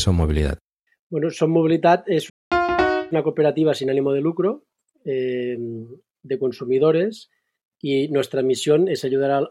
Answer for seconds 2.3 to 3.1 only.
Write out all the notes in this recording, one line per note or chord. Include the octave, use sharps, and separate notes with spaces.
F4
F4
D#4 F#4